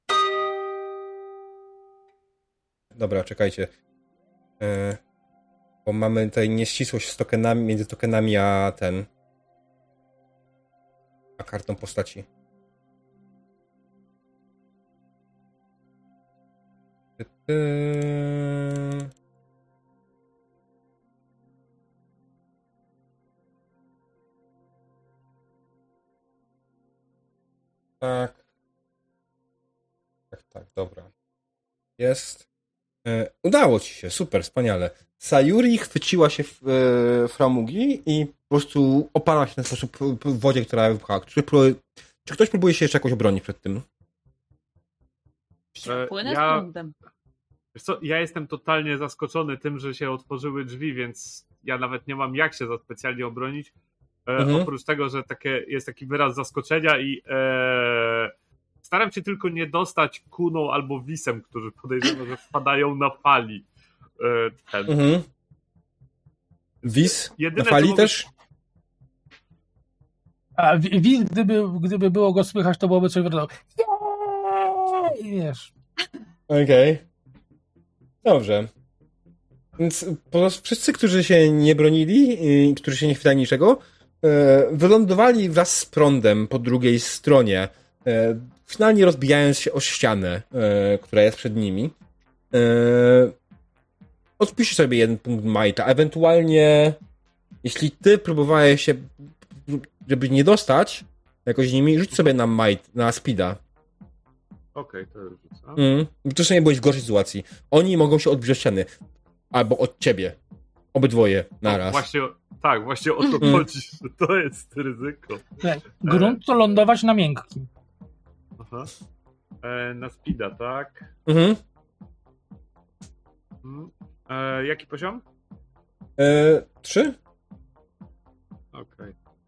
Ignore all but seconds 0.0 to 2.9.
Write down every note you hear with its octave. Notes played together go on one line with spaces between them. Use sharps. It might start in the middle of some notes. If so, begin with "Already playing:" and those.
G4 D#5 D#6